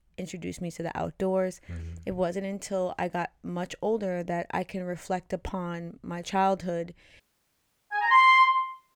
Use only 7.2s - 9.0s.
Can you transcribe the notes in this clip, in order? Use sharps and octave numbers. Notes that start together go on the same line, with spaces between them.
G#5
A#5
C6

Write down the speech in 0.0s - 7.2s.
introduced me to the outdoors. It wasn't until I got much older that I can reflect upon my childhood